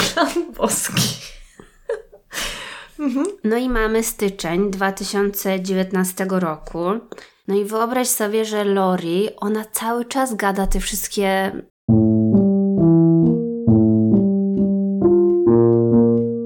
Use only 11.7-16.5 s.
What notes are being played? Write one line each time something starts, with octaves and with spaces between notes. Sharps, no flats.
A2
G3
E3
A#3
A2
G3
G3
F4
A#2
A#3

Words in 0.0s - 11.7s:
Boski. No i mamy styczeń 2019 roku. No i wyobraź sobie, że Lori, ona cały czas gada te wszystkie